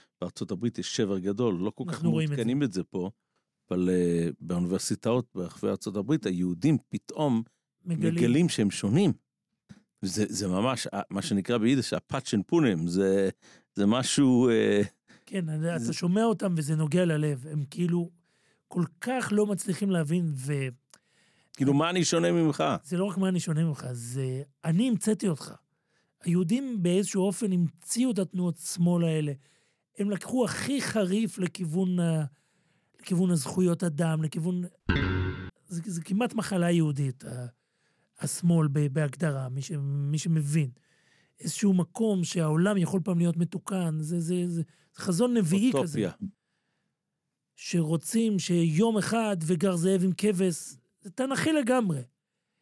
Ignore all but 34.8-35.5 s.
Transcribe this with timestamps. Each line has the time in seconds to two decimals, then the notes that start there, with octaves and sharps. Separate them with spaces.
34.89 E2
34.95 C#3
35.02 F#2